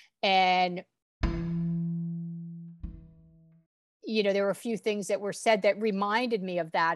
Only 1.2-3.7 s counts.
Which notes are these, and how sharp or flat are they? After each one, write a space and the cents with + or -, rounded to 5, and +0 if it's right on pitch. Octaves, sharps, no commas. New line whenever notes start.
E3 +40
E3 -25